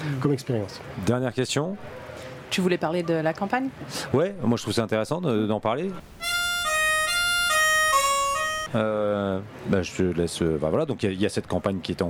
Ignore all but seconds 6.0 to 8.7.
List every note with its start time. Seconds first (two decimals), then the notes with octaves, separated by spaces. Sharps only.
6.22 F5
6.65 D#5
7.07 F5
7.50 D#5
7.92 C#5
8.35 D#5